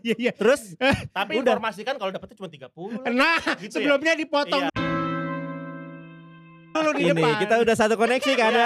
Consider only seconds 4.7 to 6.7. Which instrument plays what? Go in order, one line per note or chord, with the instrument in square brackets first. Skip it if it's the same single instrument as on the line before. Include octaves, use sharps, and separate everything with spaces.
[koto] E3 E4 [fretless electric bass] C4 C#4 [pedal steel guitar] C5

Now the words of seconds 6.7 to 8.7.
dulu di ini depan. kita udah satu koneksi kan Iya, ya.